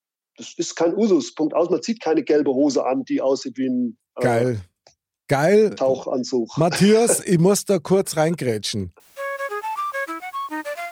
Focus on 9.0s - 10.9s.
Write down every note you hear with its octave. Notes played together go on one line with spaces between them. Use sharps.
C#5
C#5
G#4
A5
D6
C#5
E4
F#5
C#6
D#4
D5
F5